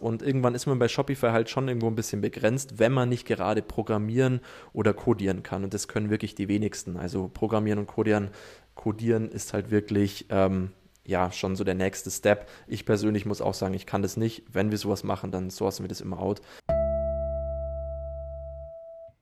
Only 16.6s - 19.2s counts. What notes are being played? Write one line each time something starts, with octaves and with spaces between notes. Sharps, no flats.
C#2 E5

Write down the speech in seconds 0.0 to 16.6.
Und irgendwann ist man bei Shopify halt schon irgendwo ein bisschen begrenzt, wenn man nicht gerade programmieren oder codieren kann. Und das können wirklich die wenigsten. Also programmieren und codieren, codieren ist halt wirklich ähm, ja schon so der nächste Step. Ich persönlich muss auch sagen, ich kann das nicht. Wenn wir sowas machen, dann sourcen wir das immer out.